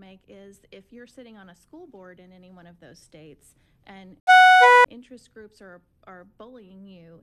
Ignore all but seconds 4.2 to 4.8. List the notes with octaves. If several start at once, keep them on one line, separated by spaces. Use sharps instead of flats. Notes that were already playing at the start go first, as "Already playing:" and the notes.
F#5
B4